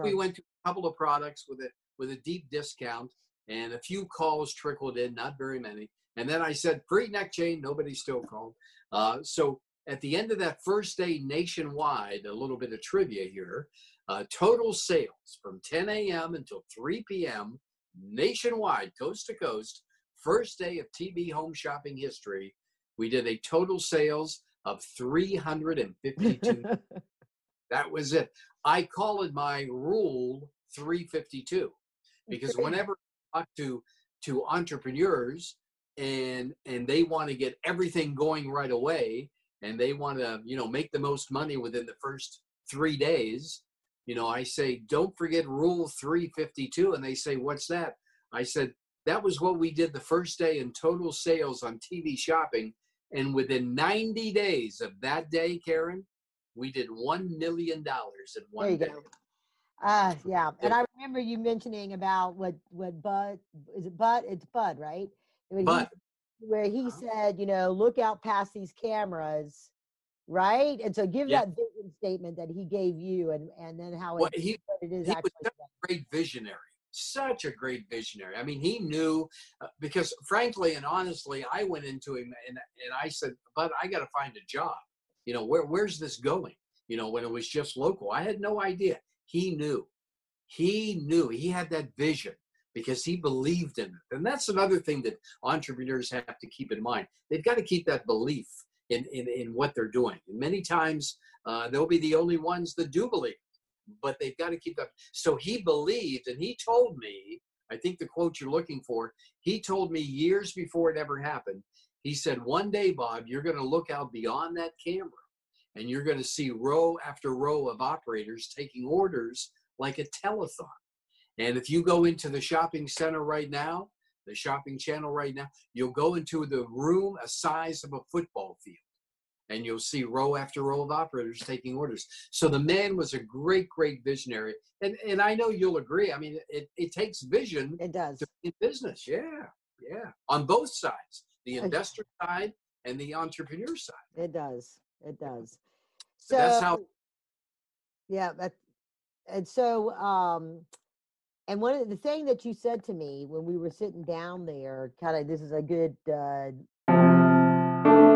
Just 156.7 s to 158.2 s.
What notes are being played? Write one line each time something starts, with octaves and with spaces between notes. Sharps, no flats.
C3 F3
A3 D4